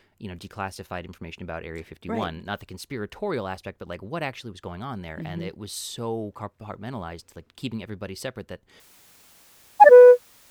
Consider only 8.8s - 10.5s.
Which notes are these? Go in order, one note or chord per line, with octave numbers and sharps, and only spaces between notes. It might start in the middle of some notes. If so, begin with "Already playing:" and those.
G#5
D5
B4